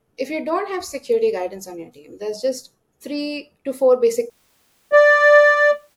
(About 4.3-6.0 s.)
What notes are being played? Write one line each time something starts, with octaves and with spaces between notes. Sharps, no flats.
D5